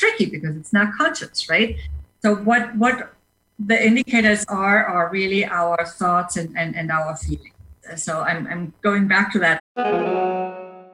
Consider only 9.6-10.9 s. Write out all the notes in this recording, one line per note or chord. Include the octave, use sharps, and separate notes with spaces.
B3
G#3
F3
G#3
F#3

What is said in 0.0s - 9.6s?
tricky because it's not conscious right? So what what the indicators are are really our thoughts and and, and our feelings. So I'm, I'm going back to that